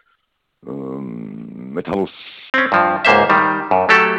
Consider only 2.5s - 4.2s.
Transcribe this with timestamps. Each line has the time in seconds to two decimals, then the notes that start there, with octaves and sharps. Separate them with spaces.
2.54 C4 C#4
2.72 G2 F3
3.05 C#2 G#2 A#3 C5 E5
3.30 D#3 G3
3.71 F#2
3.89 F#3 A3 G4 A4